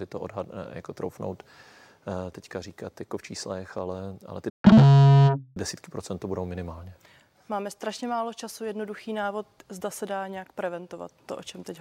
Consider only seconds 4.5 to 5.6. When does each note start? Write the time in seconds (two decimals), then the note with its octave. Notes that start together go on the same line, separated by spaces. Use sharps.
4.67 G#3
4.72 A3
4.77 C#3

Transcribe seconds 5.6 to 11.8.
desítky procent to budou minimálně. Máme strašně málo času, jednoduchý návod, zda se dá nějak preventovat to, o čem teď